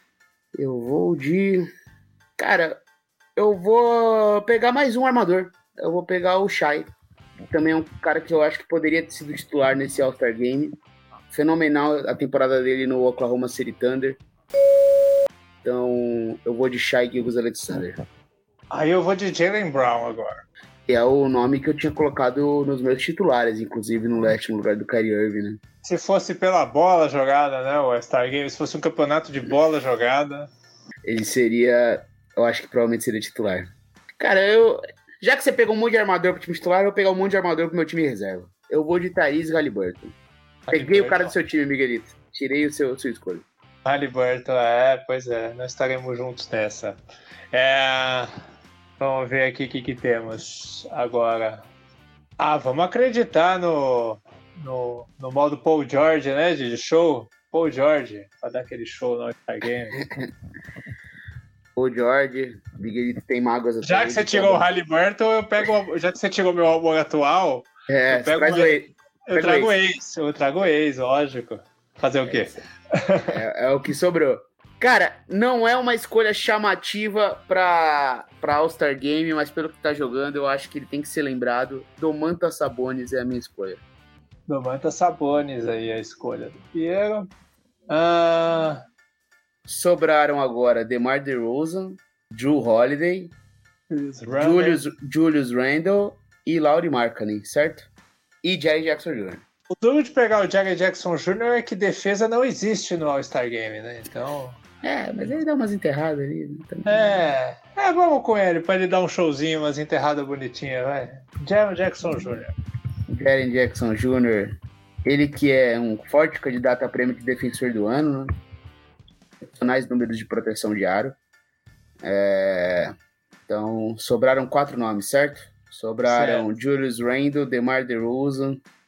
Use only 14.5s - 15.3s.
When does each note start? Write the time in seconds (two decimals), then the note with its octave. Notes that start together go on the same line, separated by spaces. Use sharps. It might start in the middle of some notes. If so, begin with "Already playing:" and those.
14.54 C#5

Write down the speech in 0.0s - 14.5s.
Eu vou de. Cara, eu vou pegar mais um armador. Eu vou pegar o Shai. Também é um cara que eu acho que poderia ter sido titular nesse All-Star Game. Fenomenal a temporada dele no Oklahoma City Thunder.